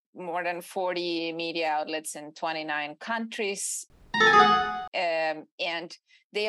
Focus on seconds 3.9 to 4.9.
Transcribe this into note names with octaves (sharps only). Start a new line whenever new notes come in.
A#5
A4
G#5
G#4
F#5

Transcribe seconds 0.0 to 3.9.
more than 40 media outlets in 29 countries